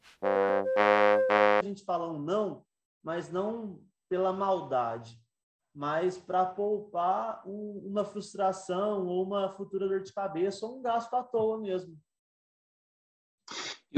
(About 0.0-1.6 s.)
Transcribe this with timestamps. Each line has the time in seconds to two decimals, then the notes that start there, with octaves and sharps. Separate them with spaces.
0.23 G2 C5
0.36 B4
0.50 C5
0.63 C5
0.77 G#2
1.30 G#2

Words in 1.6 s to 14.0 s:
gente fala um não mas não pela maldade, mas para poupar um, uma frustração ou uma futura dor de cabeça ou um gasto à toa mesmo. E